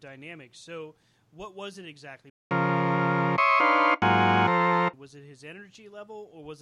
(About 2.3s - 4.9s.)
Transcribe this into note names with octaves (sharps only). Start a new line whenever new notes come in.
C#3 F3 A#4
C#5 E5 C6 C#6 D#6
D4 D#4 B4 C#5 F5 C6
G#2 F#3 A#3 F4 F#5 G#5
F3 A4 C5 A#5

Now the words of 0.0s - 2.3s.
dynamics. So, what was it exactly?